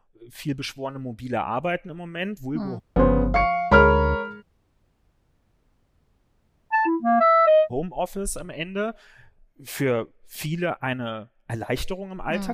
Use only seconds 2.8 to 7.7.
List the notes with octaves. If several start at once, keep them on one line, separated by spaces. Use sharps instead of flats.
G1 C#3 F3 B3 C5
F5 C#6 C#7
D2 G#3 A#4 C#5 B5 F6
A5
E4
A#3
E5
D#5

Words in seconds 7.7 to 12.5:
Homeoffice am Ende. Für viele eine Erleichterung im Alltag.